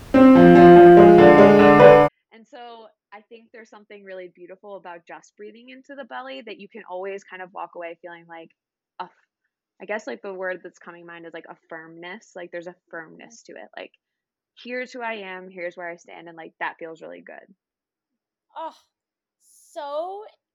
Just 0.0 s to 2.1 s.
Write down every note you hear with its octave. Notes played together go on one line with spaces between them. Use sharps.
C4
F3
F3
F3
G#3
D3
G#3
D3
D3 B4